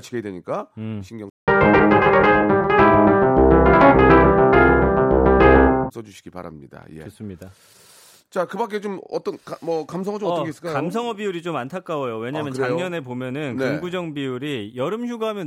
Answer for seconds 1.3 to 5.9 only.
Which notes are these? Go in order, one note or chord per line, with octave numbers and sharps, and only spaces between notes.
G3 A#4
G#2 C5
G4 A#4
G#2
G3 G#4 C5
G#4 C5
G3
A#4 C#5
G#2 G#4 C5
G#2
G3
G3
G#4
G#2 E4 G4
G#2
G3
C3
C2
E3
G3 F4
E4
C3 C#4 F4
C2 G#4
E3 E4 G4
G3
C3
C2 F4 G#4
E3
G3
C3
C2
G3
C2 G#4 C5
C3